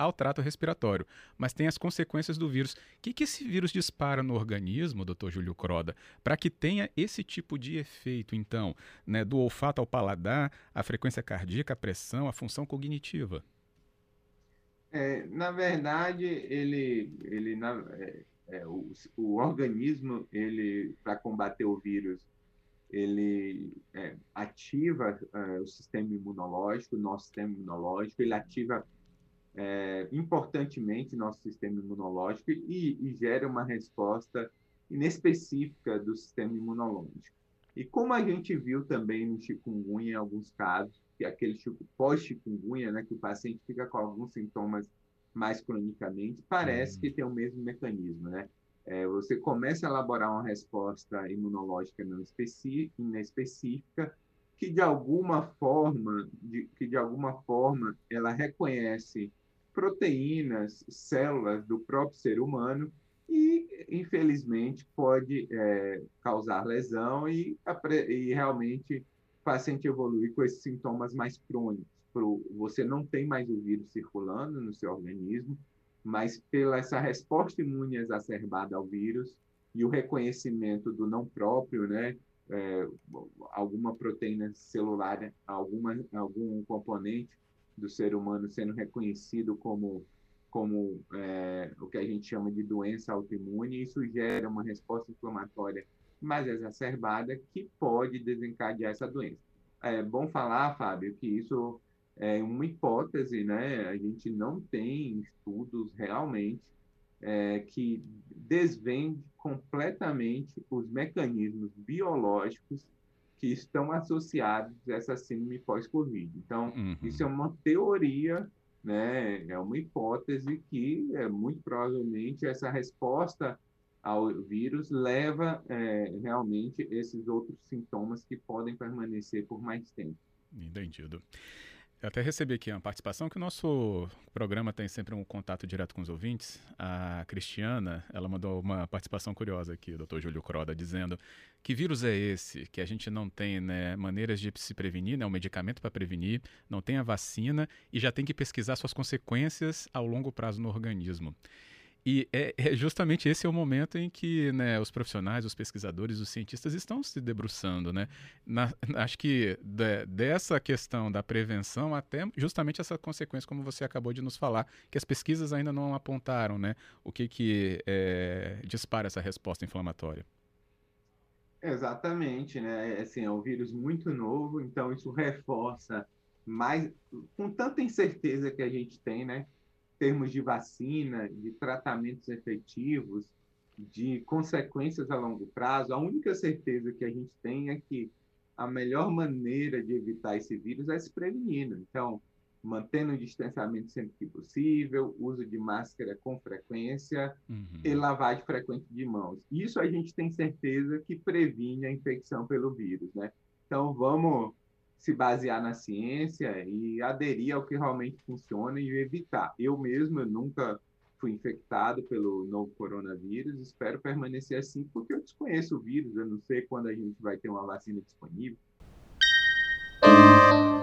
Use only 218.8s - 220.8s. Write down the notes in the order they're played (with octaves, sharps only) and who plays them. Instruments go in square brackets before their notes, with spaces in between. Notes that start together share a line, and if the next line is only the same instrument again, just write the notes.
[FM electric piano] G6 A#6
[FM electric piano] G#2 A3 D4 [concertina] C5 D5 D#5
[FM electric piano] D4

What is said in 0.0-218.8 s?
ao trato respiratório, mas tem as consequências do vírus. O que, que esse vírus dispara no organismo, doutor Júlio Croda, para que tenha esse tipo de efeito, então, né, do olfato ao paladar, a frequência cardíaca, a pressão, a função cognitiva? É, na verdade, ele, ele na, é, é, o, o organismo, ele para combater o vírus, ele é, ativa é, o sistema imunológico, nosso sistema imunológico, ele ativa é, importantemente nosso sistema imunológico e, e gera uma resposta inespecífica do sistema imunológico. E como a gente viu também no chikungunya em alguns casos, que é aquele pós-chikungunya, né, que o paciente fica com alguns sintomas mais cronicamente, parece uhum. que tem o mesmo mecanismo, né? É, você começa a elaborar uma resposta imunológica não específica, que de alguma forma, de, que de alguma forma ela reconhece proteínas, células do próprio ser humano e, infelizmente, pode é, causar lesão e, e realmente o paciente evoluir com esses sintomas mais crônicos. Pro, você não tem mais o vírus circulando no seu organismo, mas pela essa resposta imune exacerbada ao vírus e o reconhecimento do não próprio, né, é, alguma proteína celular, alguma, algum componente do ser humano sendo reconhecido como como é, o que a gente chama de doença autoimune, isso gera uma resposta inflamatória mais exacerbada que pode desencadear essa doença. É bom falar, Fábio, que isso é uma hipótese, né? A gente não tem estudos realmente é, que desvende completamente os mecanismos biológicos que estão associados a essa síndrome pós-Covid. Então, uhum. isso é uma teoria, né? É uma hipótese que é muito provavelmente essa resposta ao vírus leva é, realmente esses outros sintomas que podem permanecer por mais tempo. Entendido. Eu até recebi aqui uma participação que o nosso programa tem sempre um contato direto com os ouvintes. A Cristiana, ela mandou uma participação curiosa aqui, o Dr. Júlio Croda, dizendo que vírus é esse que a gente não tem né, maneiras de se prevenir, né, um medicamento para prevenir, não tem a vacina e já tem que pesquisar suas consequências ao longo prazo no organismo. E é, é, justamente esse é o momento em que né, os profissionais, os pesquisadores, os cientistas estão se debruçando. Né? Na, acho que de, dessa questão da prevenção até justamente essa consequência, como você acabou de nos falar, que as pesquisas ainda não apontaram né, o que, que é, dispara essa resposta inflamatória. Exatamente, né? Assim, é um vírus muito novo, então isso reforça mais, com tanta incerteza que a gente tem, né? Termos de vacina, de tratamentos efetivos, de consequências a longo prazo, a única certeza que a gente tem é que a melhor maneira de evitar esse vírus é se prevenindo. Então, mantendo o distanciamento sempre que possível, uso de máscara com frequência uhum. e lavagem frequente de mãos. Isso a gente tem certeza que previne a infecção pelo vírus, né? Então, vamos se basear na ciência e aderir ao que realmente funciona e evitar. Eu mesmo eu nunca fui infectado pelo novo coronavírus, espero permanecer assim, porque eu desconheço o vírus, eu não sei quando a gente vai ter uma vacina disponível,